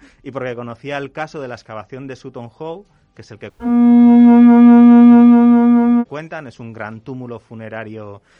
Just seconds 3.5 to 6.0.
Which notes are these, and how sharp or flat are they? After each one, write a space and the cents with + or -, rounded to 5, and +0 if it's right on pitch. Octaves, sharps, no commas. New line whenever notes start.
A#3 +40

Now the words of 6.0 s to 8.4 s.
cuentan, es un gran túmulo funerario